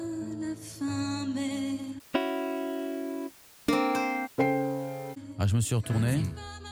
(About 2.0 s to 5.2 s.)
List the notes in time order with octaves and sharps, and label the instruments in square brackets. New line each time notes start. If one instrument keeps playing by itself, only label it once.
[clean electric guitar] C#4 E4 F#4
[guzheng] A#3 C4 [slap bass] D4
[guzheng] C5
[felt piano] C#3 A4 C5 G5 C7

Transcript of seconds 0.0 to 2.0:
la fin, mais